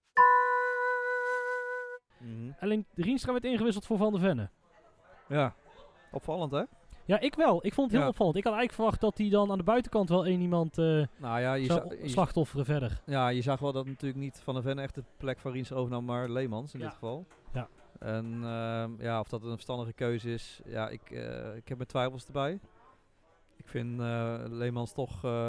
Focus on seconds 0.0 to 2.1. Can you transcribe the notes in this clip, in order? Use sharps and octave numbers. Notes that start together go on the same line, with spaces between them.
B4 B5 C6 A6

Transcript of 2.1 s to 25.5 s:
Mhm. Alleen Rienstra werd ingewisseld voor Van de Venne. ja. Opvallend hè? Ja, ik wel. Ik vond het heel Ja. opvallend. Ik had eigenlijk verwacht dat hij dan aan de buitenkant wel één iemand eh Nou ja, je, zou za- je- slachtofferen verder. ja, je zag wel dat natuurlijk niet Van der Ven echt de plek van Riens overnam, maar Leemans in Ja. dit geval. Ja. En ehm, ja, of dat een verstandige keuze is, ja, ik, eh, ik heb mijn twijfels erbij. Ik vind eh, Leemans toch